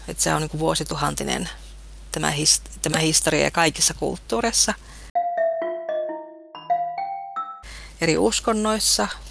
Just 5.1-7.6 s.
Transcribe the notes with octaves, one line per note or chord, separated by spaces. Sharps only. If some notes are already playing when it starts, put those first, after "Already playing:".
F5
E5
F4
D#5
E4
B5
F5
G5
E6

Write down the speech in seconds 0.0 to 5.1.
Että se on niin vuosituhantinen tämä, hist- tämä historia kaikissa kulttuureissa,